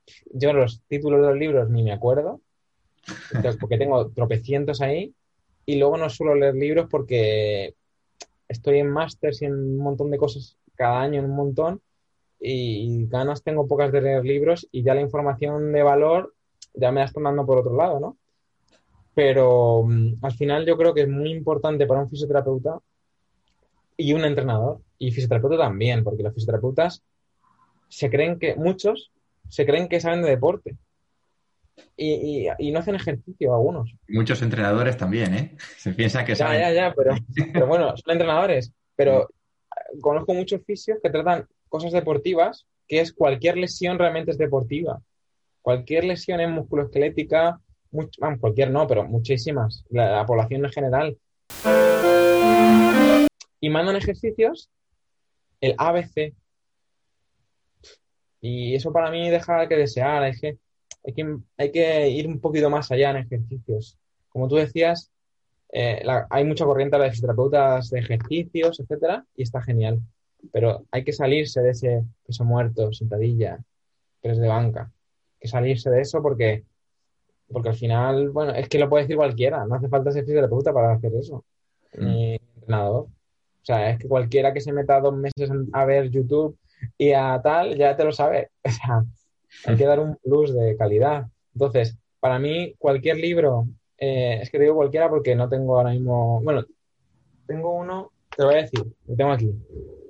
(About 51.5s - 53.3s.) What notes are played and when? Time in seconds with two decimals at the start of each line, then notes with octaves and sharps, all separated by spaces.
51.65 E3 G3 A3 C5
52.03 A#2 F4 C5
52.39 A3 F5
52.93 B3 C4 D4 D5 D#5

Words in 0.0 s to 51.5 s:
yo los títulos de los libros ni me acuerdo, entonces, porque tengo tropecientos ahí, y luego no suelo leer libros porque estoy en másters y en un montón de cosas cada año, en un montón, y ganas tengo pocas de leer libros y ya la información de valor ya me la están dando por otro lado, ¿no? Pero mm, al final yo creo que es muy importante para un fisioterapeuta y un entrenador, y fisioterapeuta también, porque los fisioterapeutas se creen que, muchos se creen que saben de deporte. Y, y- y no hacen ejercicio algunos. Muchos entrenadores también, ¿eh? Se piensan que Ya, saben. ya, ya, pero, pero bueno, son entrenadores. Pero eh, conozco muchos fisios que tratan cosas deportivas, que es cualquier lesión realmente es deportiva. Cualquier lesión en musculoesquelética, much- cualquier no, pero muchísimas, la, la población en general.